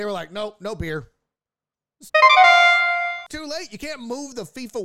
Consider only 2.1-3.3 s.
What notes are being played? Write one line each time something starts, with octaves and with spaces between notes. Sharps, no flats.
D#5
C6
D6
F#5
F5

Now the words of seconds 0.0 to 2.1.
were like, nope, no beer. It's